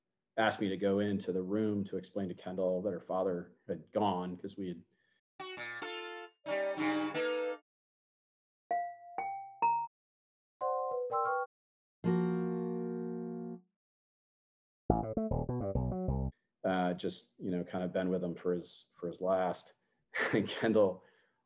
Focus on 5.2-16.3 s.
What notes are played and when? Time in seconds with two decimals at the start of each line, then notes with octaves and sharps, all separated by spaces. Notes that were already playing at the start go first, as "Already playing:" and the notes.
5.39 F#4
5.57 A#2
5.82 F4 A4
6.46 G3 C#4 D#4 D5
6.77 G2 C#3 F#3 D#4
7.14 A#3 D#4 A4 B4
8.71 F5
9.18 G5
9.62 A#5
10.61 C5 D5 F#5 C6
10.91 B4
11.10 A#4 D5 G5 C6 E6
11.25 B4 G5 C#6 F6
12.04 F3 A#3 F#4
14.89 A1
15.03 A2
15.17 A3
15.30 D#1
15.49 B2
15.60 G2
15.75 B1
15.91 F#3
16.08 C2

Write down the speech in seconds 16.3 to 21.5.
uh, just you know kind of been with him for his for his last. and Kendall,